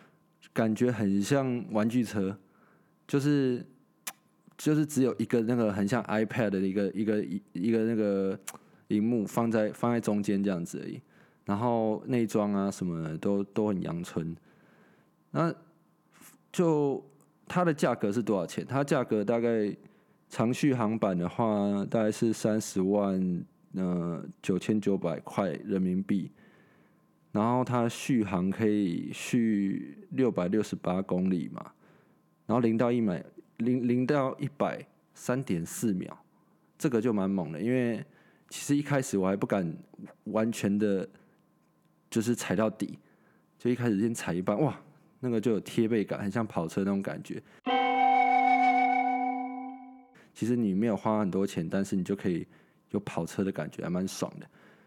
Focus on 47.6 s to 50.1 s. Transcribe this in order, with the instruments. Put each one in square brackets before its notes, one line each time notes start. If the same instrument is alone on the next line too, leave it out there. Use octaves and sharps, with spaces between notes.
[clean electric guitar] C4 B4 G5 [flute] F#5